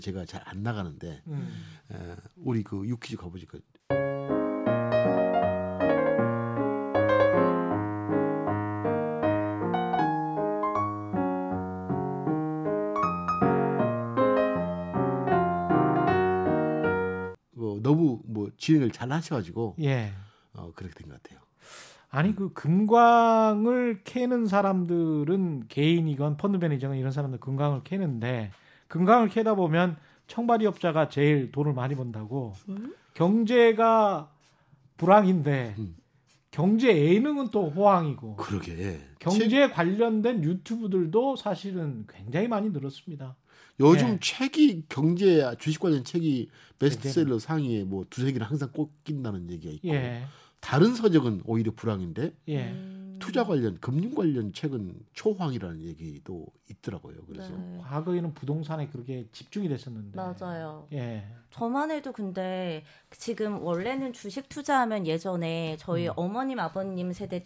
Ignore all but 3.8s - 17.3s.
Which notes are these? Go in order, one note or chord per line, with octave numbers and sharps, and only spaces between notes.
C#3 C#5
G#3 C4 D#4
A#2 D#5
D#5
F#3 A#3 C#4
D#5
F5
F#2 D#5
D#3 A#3 C#4 D#5
C#5
C5
C#5
A#2
G#3 C#4
G#2 C#5
C5
C#5
F3 G#3 C4
G#2
D#3 G#3 C#4
G#2
D#3 A#3 D#4
G#2 D#5
F3 A#3
F#5
F#5
D#3 G#5
G#3 D#4
C6
G#2 C#6
F#3 C#4
F#2
C#3 F#3
D#3
G#3 D#4
C#6
F2 D#6
D#6
C#3 F#3 A#3
A#2 D#5
G#3 C4 C5
D#5
F2
C3 F#3 C#4
F#4
F2 F4
C3 D#3 F#3 F4
F4
F#2 F#4
D#3 A#3 D#4
F#2 A#4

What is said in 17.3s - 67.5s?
어, 너무 뭐 진행을 잘 하셔가지고 예. 어, 그렇게 된것 같아요. 아니 그 금광을 캐는 사람들은 개인이건 펀드 매니저건 이런 사람들 금광을 캐는데 금광을 캐다 보면 청바리업자가 제일 돈을 많이 번다고 경제가 불황인데 음. 경제 예능은 또 호황이고 그러게 경제 관련된 유튜브들도 사실은 굉장히 많이 늘었습니다. 요즘 예. 책이 경제 주식 관련 책이 베스트셀러 상위에 뭐 두세 개는 항상 꼽힌다는 얘기가 있고 예, 다른 서적은 오히려 불황인데 예, 음. 투자 관련 금융 관련 책은 초황이라는 얘기도 있더라고요. 그래서 네. 과거에는 부동산에 그렇게 집중이 됐었는데 맞아요. 예, 저만 해도 근데 지금 원래는 주식 투자하면 예전에 저희 어머님 아버님 세대